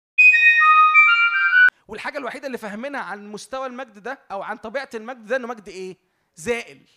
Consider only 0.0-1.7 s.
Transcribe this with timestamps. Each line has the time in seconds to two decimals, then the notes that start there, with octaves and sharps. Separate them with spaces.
0.18 D#7
0.33 A#6
0.61 D#6
0.94 D7
1.07 F6
1.34 G6
1.51 F#6